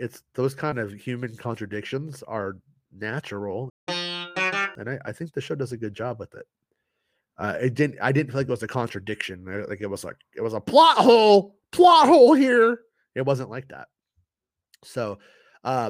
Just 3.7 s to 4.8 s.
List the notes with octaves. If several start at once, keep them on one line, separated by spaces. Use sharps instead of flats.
F3
F#3
G3